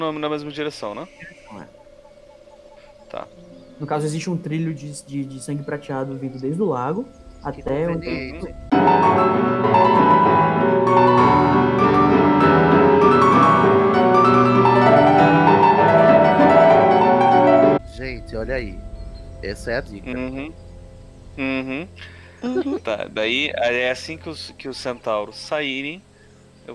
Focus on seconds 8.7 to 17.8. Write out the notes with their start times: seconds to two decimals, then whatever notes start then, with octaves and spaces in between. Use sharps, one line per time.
8.72 F#2 C#3 E3 G3 F#5
8.87 A5
9.03 A2 F#3 C#6
9.18 E6
9.34 B2 G3
9.64 A2 B5
9.67 F#3
9.74 A5
9.84 B5
9.95 F#2 E3 G3 B5
10.10 B5
10.26 A2 E3 G3
10.56 B2 F#3
10.87 B2 F#3 C#6
10.97 A5
11.07 B5
11.17 E2 D3 F#3 C#6
11.48 B2 G3
11.79 E2 D3 G3 D6
11.94 D6
12.09 F#2 D3 G3
12.40 E2 C#3 E3 G3 E6
12.71 F#2 C#3 G3
13.01 G3 D6
13.05 B2
13.11 E6
13.22 C#6
13.32 F#2 E3 G3 D6
13.42 C#6
13.63 A2 G3
13.93 B2 F#3 F#5
14.14 D6
14.24 B2 E6
14.27 G3
14.34 D6
14.45 E6
14.55 G3 D6
14.60 B2
14.65 A5
14.75 D5
14.81 F#5
14.86 E2 D3 G3 E5
14.96 F#5
15.07 G5
15.16 G2 E3 G3
15.47 A2 G3 A5
15.63 A5
15.78 A2 E3 G3 D5
15.88 E5
15.98 D5
16.08 F#2 E3 G3 E5
16.24 F#5
16.39 F#2 C#3 E3 G3 D5
16.50 E5
16.60 F#5
16.70 A2 F#3 G5
16.80 G5
16.91 F#5
17.01 B2 F#3 A5
17.21 G5
17.31 G2 F#3 F#5
17.47 E5
17.62 D3 G3